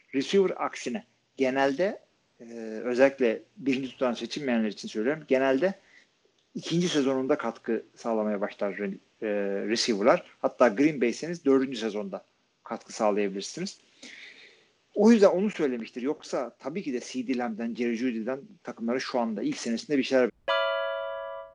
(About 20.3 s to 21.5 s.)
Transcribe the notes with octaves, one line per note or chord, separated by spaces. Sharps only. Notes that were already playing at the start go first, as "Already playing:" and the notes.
C#5 E5 B5 D6 F6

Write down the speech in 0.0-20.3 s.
Receiver aksine genelde e, özellikle birinci tutan seçilmeyenler için söylüyorum. Genelde ikinci sezonunda katkı sağlamaya başlar e, receiver'lar. Hatta Green Bay'seniz dördüncü sezonda katkı sağlayabilirsiniz. O yüzden onu söylemiştir. Yoksa tabii ki de CD Lamb'den, Jerry Judy'den takımları şu anda ilk senesinde bir şeyler